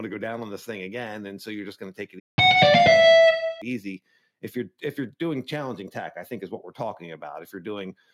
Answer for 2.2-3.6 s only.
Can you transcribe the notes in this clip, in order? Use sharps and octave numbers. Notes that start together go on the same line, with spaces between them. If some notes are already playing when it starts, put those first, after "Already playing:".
F#5
F#5
D5
F5
E5